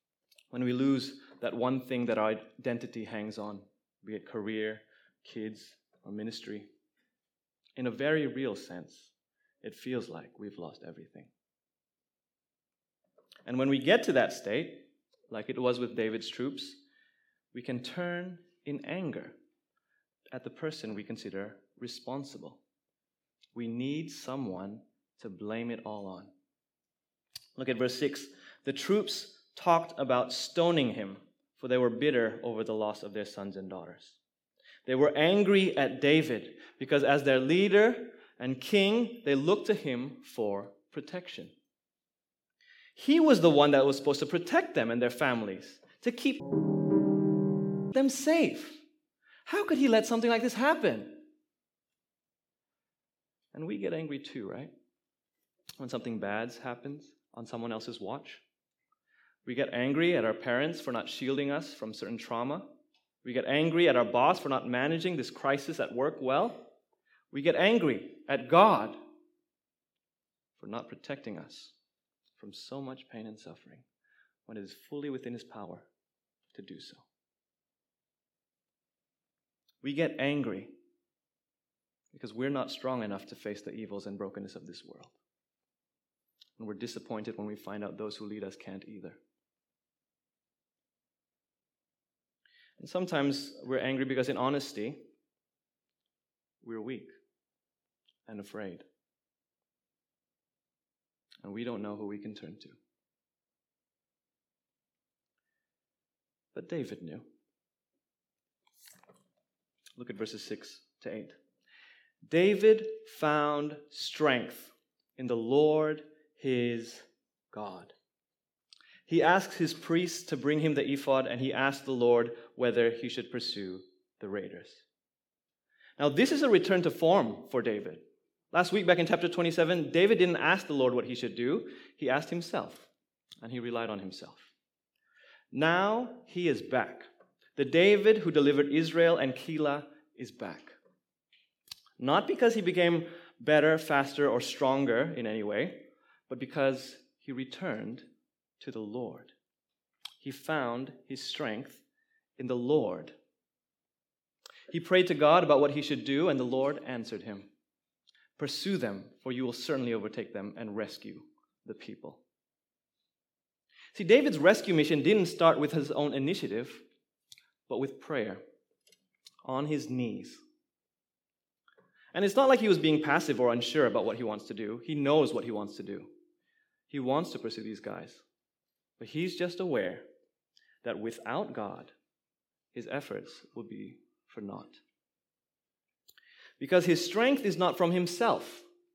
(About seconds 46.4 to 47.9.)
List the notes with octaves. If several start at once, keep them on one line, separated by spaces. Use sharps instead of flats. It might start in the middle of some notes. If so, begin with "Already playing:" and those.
Already playing: C#3 F3
D#3 G3
D#3 G3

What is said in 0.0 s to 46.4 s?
when we lose that one thing that our identity hangs on, be it career, kids, or ministry, in a very real sense, it feels like we've lost everything. And when we get to that state, like it was with David's troops, we can turn in anger at the person we consider responsible. We need someone to blame it all on. Look at verse 6. The troops talked about stoning him, for they were bitter over the loss of their sons and daughters. They were angry at David because, as their leader and king, they looked to him for protection. He was the one that was supposed to protect them and their families, to keep